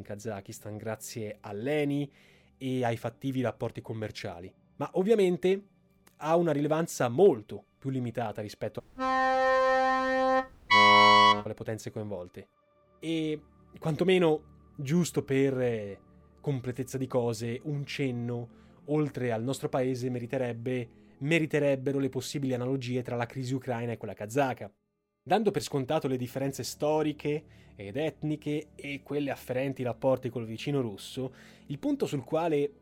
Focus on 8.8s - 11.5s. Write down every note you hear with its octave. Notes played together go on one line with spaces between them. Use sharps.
C4
G#2 B5 C#6